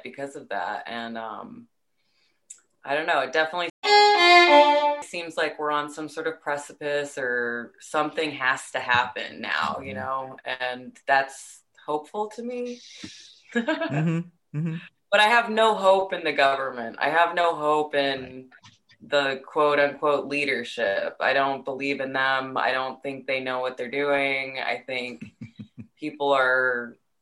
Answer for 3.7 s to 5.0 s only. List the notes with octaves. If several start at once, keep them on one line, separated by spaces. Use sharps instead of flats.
G#4
F4
D4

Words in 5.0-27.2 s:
seems like we're on some sort of precipice or something has to happen now, you mm-hmm. know, and that's hopeful to me. mm-hmm. Mm-hmm. But I have no hope in the government. I have no hope in the quote unquote leadership. I don't believe in them. I don't think they know what they're doing. I think people are